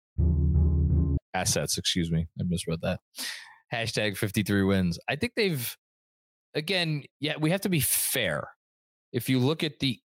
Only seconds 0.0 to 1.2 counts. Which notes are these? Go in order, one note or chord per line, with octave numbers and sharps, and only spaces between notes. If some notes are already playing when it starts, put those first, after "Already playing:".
D#2 C#3 F3
D#2 C#3 F3
D#2 C#3 F3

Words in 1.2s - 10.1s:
Assets, excuse me, I misread that. Hashtag fifty three wins. I think they've again. Yeah, we have to be fair if you look at the